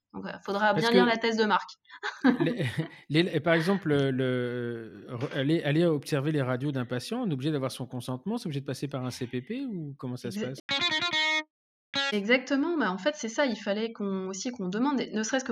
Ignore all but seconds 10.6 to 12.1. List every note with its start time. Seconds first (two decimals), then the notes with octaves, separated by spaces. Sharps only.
10.71 C#4
10.81 F4
10.91 D#4
11.02 F4
11.13 D#4
11.95 C#4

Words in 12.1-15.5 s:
Exactement, mais en fait c'est ça, il fallait qu'on aussi qu'on demande, ne serait-ce que